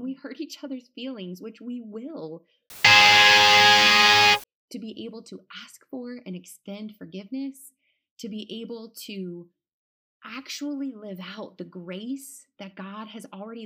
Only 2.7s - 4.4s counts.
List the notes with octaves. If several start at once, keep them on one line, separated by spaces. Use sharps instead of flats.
G#4 C5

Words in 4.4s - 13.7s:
to be able to ask for and extend forgiveness, to be able to actually live out the grace that God has already